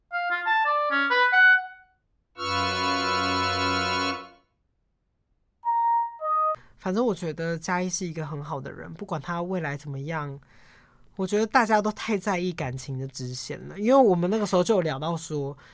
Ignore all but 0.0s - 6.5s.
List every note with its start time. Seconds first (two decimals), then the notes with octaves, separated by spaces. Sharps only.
0.12 F5
0.31 F4
0.46 A5
0.66 D5
0.91 C#4
1.10 B4
1.32 F#5
2.38 F#2 F4 B4 C#6 E6 F6
5.65 A#5
6.21 D#5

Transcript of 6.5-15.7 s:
反正我觉得嘉义是一个很好的人，不管他未来怎么样，我觉得大家都太在意感情的直线了。因为我们那个时候就有聊到说，